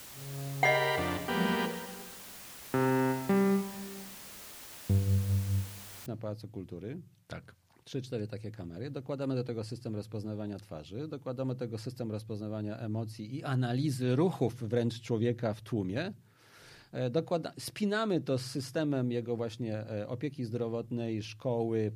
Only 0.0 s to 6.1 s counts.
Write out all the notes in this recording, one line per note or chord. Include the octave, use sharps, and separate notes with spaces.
C#3
G4 A#4 D#5 F#5 B5
F2 D4
F3 F#3 G#3 A#3 B3 G4
C3
G3
G2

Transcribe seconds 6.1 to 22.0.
na Pałacu Kultury. Tak. Trzy, cztery takie kamery. Dokładamy do tego system rozpoznawania twarzy, dokładamy do tego system rozpoznawania emocji i analizy ruchów wręcz człowieka w tłumie. E, dokłada, spinamy to z systemem jego właśnie e, opieki zdrowotnej, szkoły,